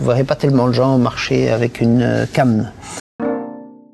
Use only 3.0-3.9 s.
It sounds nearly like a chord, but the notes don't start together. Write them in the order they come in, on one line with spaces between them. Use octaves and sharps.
A#3 D4 C4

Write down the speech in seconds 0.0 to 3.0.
vous verrez pas tellement de gens marcher avec une euh, canne.